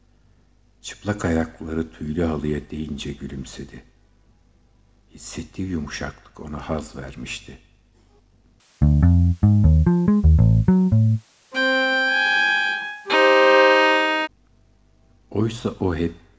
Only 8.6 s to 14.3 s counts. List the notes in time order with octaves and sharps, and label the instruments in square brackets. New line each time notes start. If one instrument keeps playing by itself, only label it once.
[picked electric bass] D2
F2
G#2
D#2
F3
G#3
D#2
A1
F#3
A2
[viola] C4 [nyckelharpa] G5
[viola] G#5
[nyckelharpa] D#4 [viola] G4 C5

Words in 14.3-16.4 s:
Oysa o hep